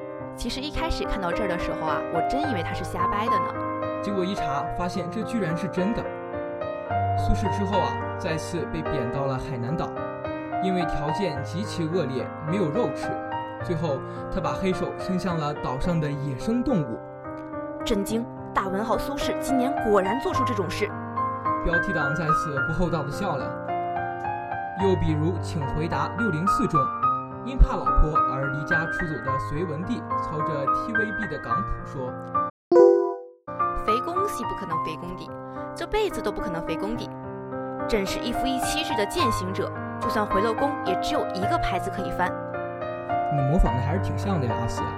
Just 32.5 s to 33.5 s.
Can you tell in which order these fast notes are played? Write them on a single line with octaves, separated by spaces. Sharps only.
F4 B4 G4